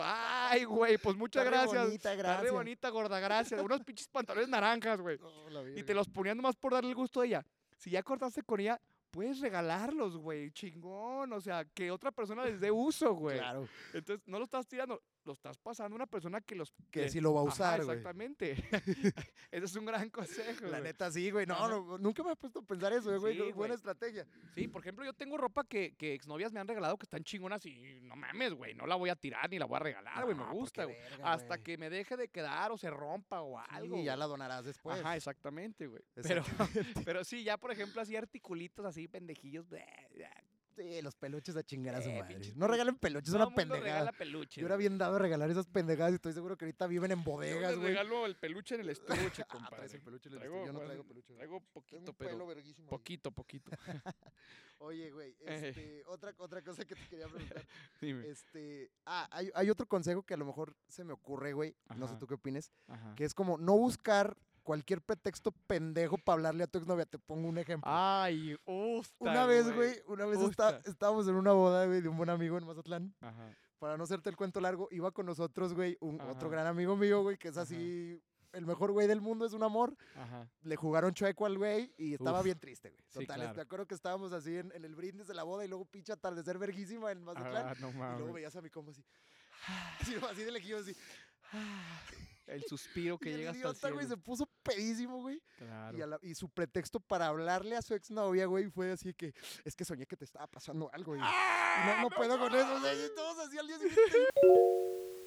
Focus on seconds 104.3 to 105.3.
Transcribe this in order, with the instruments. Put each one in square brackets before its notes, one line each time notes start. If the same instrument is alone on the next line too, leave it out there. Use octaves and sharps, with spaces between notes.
[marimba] C#5
F#4
F5
A#4